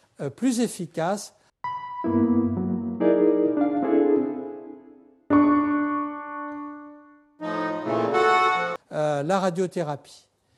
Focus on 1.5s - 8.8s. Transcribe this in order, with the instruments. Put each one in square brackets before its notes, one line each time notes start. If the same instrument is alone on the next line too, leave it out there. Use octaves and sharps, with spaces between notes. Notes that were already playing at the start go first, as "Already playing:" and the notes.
[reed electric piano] B5
G2 A#3 B3 E4
F#3 A#3
D#4 E4 G#4 A#4 D5
D4 F5
C4 D4 E4 G#4 A4
[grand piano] D4 C#6
[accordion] A2 F3 D#4
A#2 C#3 E3 A3
F#4 A4 F#5
F3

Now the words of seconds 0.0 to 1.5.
euh, plus efficace